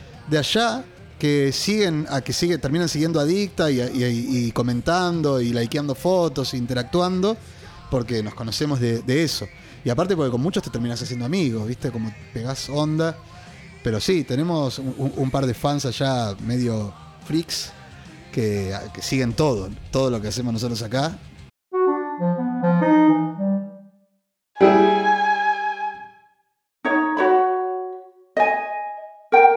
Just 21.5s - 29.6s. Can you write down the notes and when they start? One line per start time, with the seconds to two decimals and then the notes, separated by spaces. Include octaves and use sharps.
21.73 F#4
21.87 D4
22.20 F3
22.38 B3
22.63 F3
22.81 D#4
23.09 E3
23.37 G3
24.61 G3 E4 G#4 G#5
26.85 D#4 C#5
27.17 F#4 C#5 B5
28.37 D#5 G#5
29.32 A#4 G5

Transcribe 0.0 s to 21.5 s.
de allá que siguen, a que sigue, terminan siguiendo Adicta y, y- y comentando y likeando fotos, interactuando, porque nos conocemos de, de eso. Y aparte porque con muchos te terminas haciendo amigos, ¿viste? Como pegás onda. Pero sí, tenemos un par de fans allá medio freaks que, siguen todo, todo lo que hacemos nosotros acá,